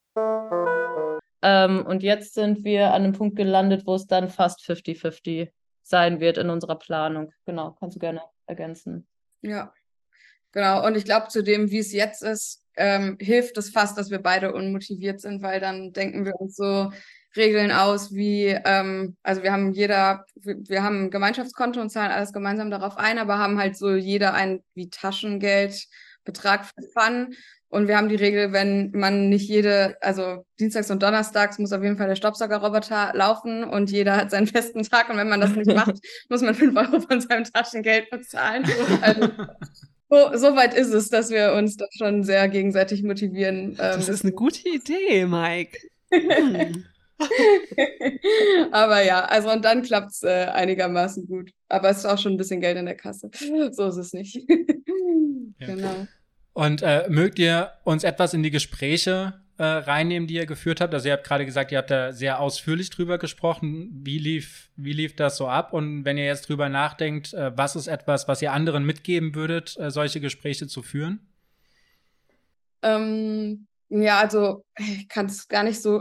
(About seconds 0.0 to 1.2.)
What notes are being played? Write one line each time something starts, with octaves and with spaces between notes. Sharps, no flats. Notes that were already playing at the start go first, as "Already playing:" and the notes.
A3
F3
B4
D#3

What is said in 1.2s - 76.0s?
Ähm, und jetzt sind wir an einem Punkt gelandet, wo es dann fast 50-50 sein wird in unserer Planung. Genau, kannst du gerne ergänzen. Ja, genau. Und ich glaube, zu dem, wie es jetzt ist, ähm, hilft es fast, dass wir beide unmotiviert sind, weil dann denken wir uns so Regeln aus, wie, ähm, also wir haben jeder, wir, haben ein Gemeinschaftskonto und zahlen alles gemeinsam darauf ein, aber haben halt so jeder ein wie Taschengeldbetrag für Fun und wir haben die Regel, wenn man nicht jede, also dienstags und donnerstags muss auf jeden Fall der Staubsaugerroboter laufen und jeder hat seinen festen Tag. Und wenn man das nicht macht, muss man fünf Euro von seinem Taschengeld bezahlen. Also, so, so weit ist es, dass wir uns doch schon sehr gegenseitig motivieren. Das ähm, ist eine gute Idee, Mike. Aber ja, also und dann klappt's äh, einigermaßen gut. Aber es ist auch schon ein bisschen Geld in der Kasse. So ist es nicht. ja. Genau. Und äh, mögt ihr uns etwas in die Gespräche äh, reinnehmen, die ihr geführt habt? Also ihr habt gerade gesagt, ihr habt da sehr ausführlich drüber gesprochen. Wie lief, wie lief das so ab? Und wenn ihr jetzt drüber nachdenkt, äh, was ist etwas, was ihr anderen mitgeben würdet, äh, solche Gespräche zu führen? Ähm, ja, also ich kann es gar nicht so.